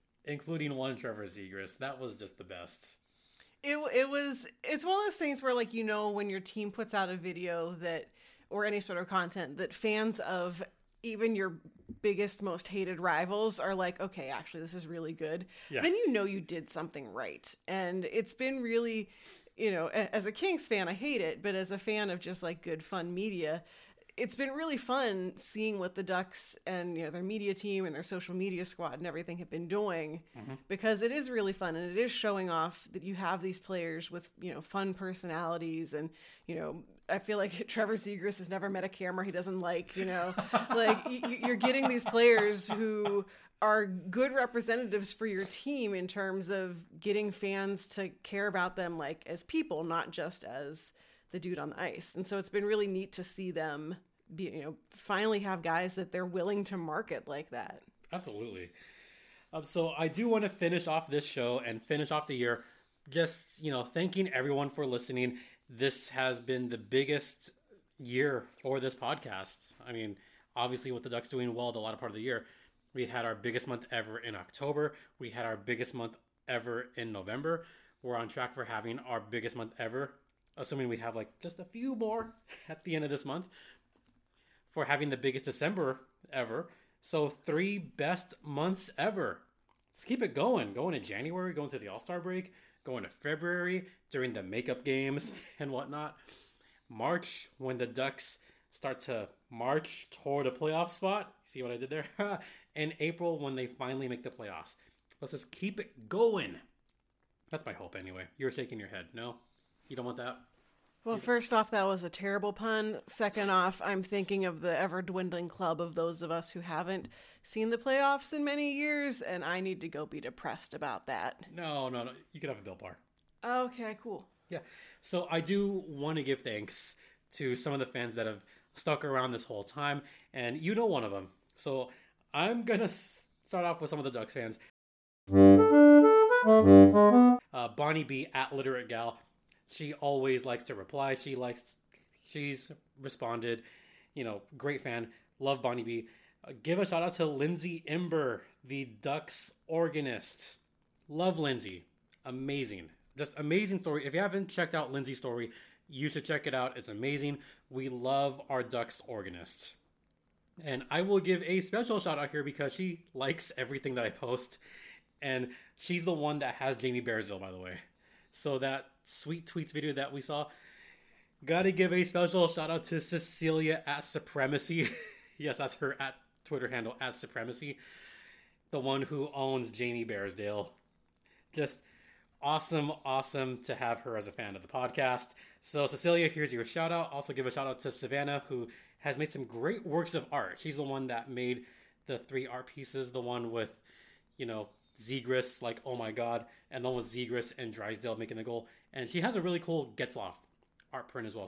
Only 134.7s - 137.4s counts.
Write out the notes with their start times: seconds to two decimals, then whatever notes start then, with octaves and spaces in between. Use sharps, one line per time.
135.30 G2
135.58 A4
135.71 D4
136.03 A4
136.31 B4
136.45 A3
136.61 G2
136.92 G#3
137.11 B3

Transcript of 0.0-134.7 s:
including one Trevor Zegras. That was just the best. It it was it's one of those things where like you know when your team puts out a video that or any sort of content that fans of even your biggest most hated rivals are like okay actually this is really good Yeah. then you know you did something right and it's been really you know as a kings fan i hate it but as a fan of just like good fun media it's been really fun seeing what the ducks and you know their media team and their social media squad and everything have been doing mm-hmm. because it is really fun and it is showing off that you have these players with you know fun personalities and you know i feel like trevor Zegras has never met a camera he doesn't like you know. Like you're getting these players who are good representatives for your team in terms of getting fans to care about them like as people not just as the dude on the ice and so it's been really neat to see them be you know finally have guys that they're willing to market like that Absolutely. Um, so I do want to finish off this show and finish off the year just, you know, thanking everyone for listening. This has been the biggest year for this podcast. I mean, obviously with the Ducks doing well the latter part of the year, we had our biggest month ever in October. We had our biggest month ever in November. We're on track for having our biggest month ever, assuming we have like just a few more at the end of this month for having the biggest December ever. So three best months ever. Let's keep it going. Going to January, going to the All Star break, going to February during the makeup games and whatnot. March when the Ducks start to march toward a playoff spot. See what I did there? and April when they finally make the playoffs. Let's just keep it going. That's my hope anyway. You're shaking your head. No? You don't want that? Well first off that was a terrible pun second off i'm thinking of the ever dwindling club of those of us who haven't seen the playoffs in many years and i need to go be depressed about that No, no, no. You could have a Bill Bar. okay cool Yeah. So I do want to give thanks to some of the fans that have stuck around this whole time, and you know one of them. So I'm gonna start off with some of the Ducks fans.